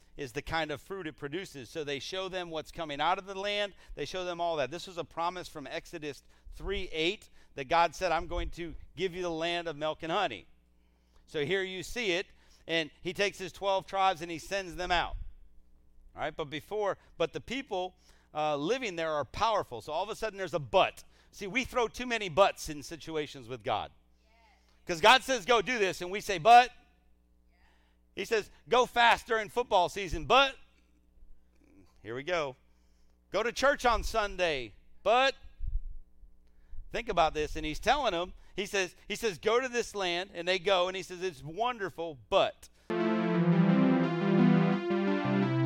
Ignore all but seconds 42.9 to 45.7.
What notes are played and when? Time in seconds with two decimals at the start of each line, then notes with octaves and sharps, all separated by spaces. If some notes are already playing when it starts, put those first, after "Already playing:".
Already playing: F3 A3
43.00 E4
43.17 F3
43.34 E3
43.52 G3
43.69 C4
43.86 E3
44.03 F4
44.21 G3
44.39 B3
44.56 E3
44.72 F4
44.90 G3
45.07 D4
45.25 C3
45.42 E4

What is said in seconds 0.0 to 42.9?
is the kind of fruit it produces. So they show them what's coming out of the land. They show them all that. This was a promise from Exodus 3 8 that God said, I'm going to give you the land of milk and honey. So here you see it, and he takes his 12 tribes and he sends them out. All right, but before, but the people uh, living there are powerful. So all of a sudden there's a but. See, we throw too many buts in situations with God. Because God says, go do this, and we say, but. He says, go fast during football season, but. Here we go. Go to church on Sunday, but. Think about this, and he's telling them, he says, he says, go to this land, and they go, and he says, it's wonderful, but